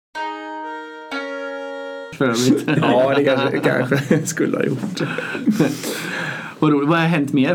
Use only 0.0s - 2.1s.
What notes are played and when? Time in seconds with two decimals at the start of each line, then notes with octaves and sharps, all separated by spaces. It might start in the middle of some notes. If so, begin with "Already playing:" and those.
0.15 D#4 G#4
0.64 A#4
1.11 C#4 A#4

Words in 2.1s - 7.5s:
för övrigt. Ja, det kanske, kanske skulle ha gjort. Vad, roligt. Vad har hänt mer